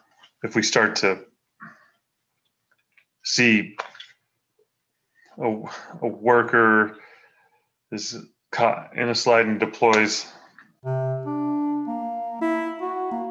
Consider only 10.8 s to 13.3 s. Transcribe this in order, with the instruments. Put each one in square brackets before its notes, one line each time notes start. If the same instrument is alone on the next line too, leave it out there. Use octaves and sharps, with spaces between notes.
[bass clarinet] C3
D4
A#3
E4
F#4
A#3